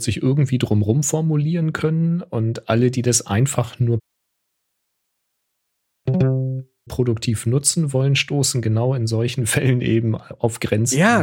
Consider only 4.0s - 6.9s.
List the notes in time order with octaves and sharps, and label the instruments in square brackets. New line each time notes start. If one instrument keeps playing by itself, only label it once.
[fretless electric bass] C3
F#3
C3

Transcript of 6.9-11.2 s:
produktiv nutzen wollen, stoßen genau in solchen Fällen eben auf Grenzen, Ja,